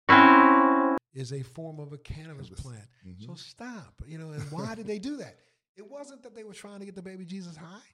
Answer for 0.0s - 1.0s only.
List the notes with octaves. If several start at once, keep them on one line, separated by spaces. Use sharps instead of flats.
C4 C#4 E4 F#4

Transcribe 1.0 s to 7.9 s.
is a form of a cannabis plant. Mm-hmm. So stop. You know, and why did they do that? It wasn't that they were trying to get the baby Jesus high.